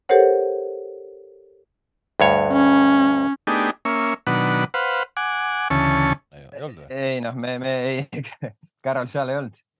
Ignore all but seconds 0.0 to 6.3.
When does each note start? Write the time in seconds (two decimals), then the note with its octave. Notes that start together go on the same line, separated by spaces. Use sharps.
0.09 G4 A4 A#4 C5 C#5 F#5
2.20 D2 G2 C#5
2.53 C#4
3.47 A3 B3 D4 D#4 G4 G#4
3.85 A#3 C#4 E5 C#6
4.27 B2 D#3 F#3 D4 B4 F#5
4.74 B4 C5 F5 F#5
5.17 F#5 G#5 D6
5.70 D2 C#3 E3 C#4 A5 C#6